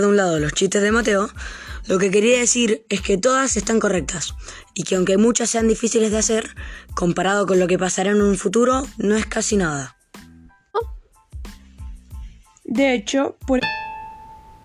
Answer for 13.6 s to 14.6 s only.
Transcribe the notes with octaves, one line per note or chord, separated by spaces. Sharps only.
G#5 A5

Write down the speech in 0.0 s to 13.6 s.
de un lado los chistes de Mateo, lo que quería decir es que todas están correctas y que aunque muchas sean difíciles de hacer, comparado con lo que pasará en un futuro, no es casi nada. De hecho, por